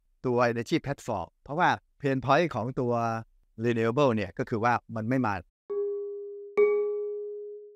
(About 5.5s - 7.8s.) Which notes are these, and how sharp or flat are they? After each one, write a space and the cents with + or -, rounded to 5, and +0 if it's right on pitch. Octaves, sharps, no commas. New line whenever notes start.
G#4 -40
G#4 -5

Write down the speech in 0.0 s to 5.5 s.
ตัว Energy Platform เพราะว่า pain point ของตัว Renewable เนี่ยก็คือว่ามันไม่มา